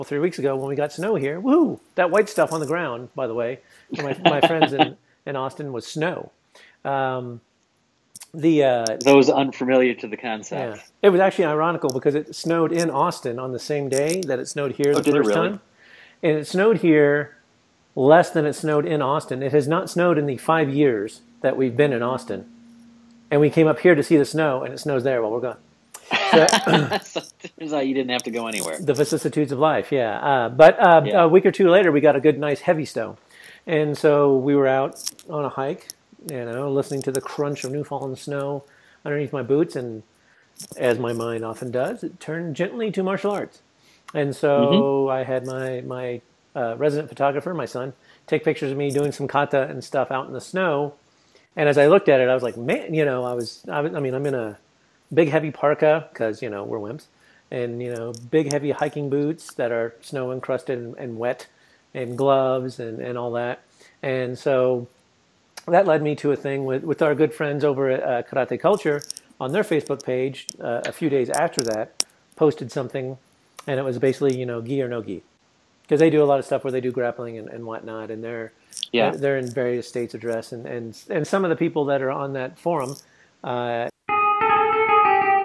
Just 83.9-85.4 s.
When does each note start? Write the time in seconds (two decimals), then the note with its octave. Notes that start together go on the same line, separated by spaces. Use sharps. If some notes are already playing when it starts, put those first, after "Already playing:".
84.09 G#4
84.41 A4
84.49 G#4
84.56 A4
84.73 A4
84.89 G#4
85.05 G4
85.22 G4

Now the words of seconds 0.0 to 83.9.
three weeks ago when we got snow here. Woo! That white stuff on the ground, by the way, for my, my friends in, in Austin was snow. Um, the uh, those unfamiliar to the concept. Yeah. It was actually ironical because it snowed in Austin on the same day that it snowed here oh, the first really? time, and it snowed here less than it snowed in Austin. It has not snowed in the five years that we've been in Austin, and we came up here to see the snow, and it snows there while we're gone. So, so turns out you didn't have to go anywhere. The vicissitudes of life, yeah. Uh, but uh, yeah. a week or two later, we got a good, nice, heavy snow, and so we were out on a hike you know, listening to the crunch of new fallen snow underneath my boots, and as my mind often does, it turned gently to martial arts. And so mm-hmm. I had my my uh, resident photographer, my son, take pictures of me doing some kata and stuff out in the snow. And as I looked at it, I was like, man, you know, I was, I, was, I mean, I'm in a big heavy parka because you know we're wimps, and you know, big heavy hiking boots that are snow encrusted and, and wet, and gloves and and all that. And so that led me to a thing with, with our good friends over at uh, Karate Culture on their Facebook page. Uh, a few days after that, posted something, and it was basically you know gi or no gi, because they do a lot of stuff where they do grappling and, and whatnot, and they're yeah they're, they're in various states of dress, and, and and some of the people that are on that forum, uh,